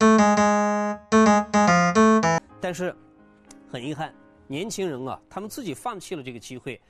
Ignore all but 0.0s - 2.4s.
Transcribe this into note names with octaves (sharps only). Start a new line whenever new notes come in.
A3
G#3
G#3
A3
G#3
G#3
F3
A3
E3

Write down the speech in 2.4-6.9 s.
但是，很遗憾。年轻人啊，他们自己放弃了这个机会。